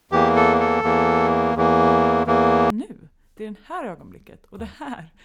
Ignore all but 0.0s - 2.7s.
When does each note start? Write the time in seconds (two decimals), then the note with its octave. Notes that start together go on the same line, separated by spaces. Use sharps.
0.12 E2 E3 A#3 G4
0.36 A4
0.60 A4
0.83 E2 E3 A#3
1.56 E2 E3 A#3
2.27 E2 E3 A#3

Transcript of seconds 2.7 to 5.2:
nu. Det är det här ögonblicket och det här